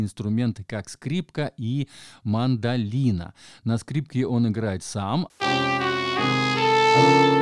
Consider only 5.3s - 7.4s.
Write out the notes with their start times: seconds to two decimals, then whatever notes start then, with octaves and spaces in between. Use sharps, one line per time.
5.41 F2 C3 F3 G#3 C#4 G4
5.79 F#4
6.17 C3 D#3 G#3 G#4
6.57 A4
6.94 C#3 F3 A#3 D4